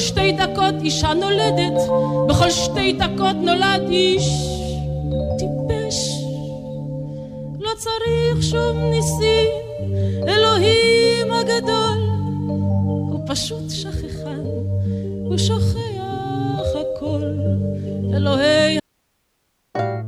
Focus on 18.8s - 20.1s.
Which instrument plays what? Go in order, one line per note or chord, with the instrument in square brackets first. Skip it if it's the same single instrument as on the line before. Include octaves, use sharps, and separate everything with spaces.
[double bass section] A2 [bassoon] G3 [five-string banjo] F#4 F5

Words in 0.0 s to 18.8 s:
שתי דקות אישה נולדת, בכל שתי דקות נולד איש צריך שום ניסים, אלוהים הגדול, הוא פשוט שכחן, הוא שוכח הכל, אלוהי